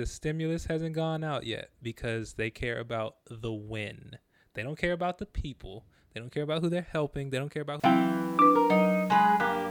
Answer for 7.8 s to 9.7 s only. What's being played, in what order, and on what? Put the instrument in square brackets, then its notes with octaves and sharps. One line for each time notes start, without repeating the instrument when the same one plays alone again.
[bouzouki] E3 [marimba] F#3 C4 E4 [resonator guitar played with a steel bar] F5 G5
[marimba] D4 B4 [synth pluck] D6
[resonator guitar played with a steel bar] A#4
[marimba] F#3 [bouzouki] D#4
[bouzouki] G#3 G#4 B4
[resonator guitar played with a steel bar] G2 A#3 [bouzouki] G4 [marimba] F#6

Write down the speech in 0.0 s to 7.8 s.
stimulus hasn't gone out yet because they care about the win. They don't care about the people. They don't care about who they're helping. They don't care about